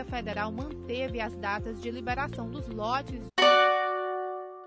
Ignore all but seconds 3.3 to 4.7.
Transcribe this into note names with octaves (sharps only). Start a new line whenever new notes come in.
F#4 D5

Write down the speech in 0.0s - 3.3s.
Federal manteve as datas de liberação dos lotes